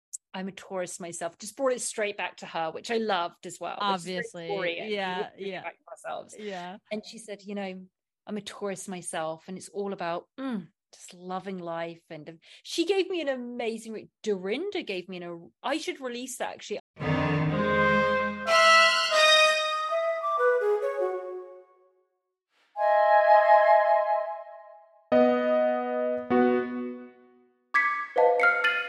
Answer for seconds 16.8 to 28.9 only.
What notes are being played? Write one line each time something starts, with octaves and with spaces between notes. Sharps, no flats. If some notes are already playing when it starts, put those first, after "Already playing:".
F2 D3 D#3
G#3 C5
E5 C6 F6 F#6
D#5 D#6 G6 A#6
D#6
E5
D6
B4
G#4
C#5
F#4
D#5 E5 G#5 C6
B3 D#5
B3 F#4
D6 G#6 B6 C#7
B4 C5 D#5 F5 A5
F6 C7 C#7
F6 A6 C7 D#7 F#7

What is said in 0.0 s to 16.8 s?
I'm a Taurus myself. Just brought it straight back to her, which I loved as well. Obviously. Yeah. Yeah. ourselves. Yeah. And she said, you know, I'm a Taurus myself, and it's all about mm, just loving life. And she gave me an amazing Dorinda gave me an I should release that actually.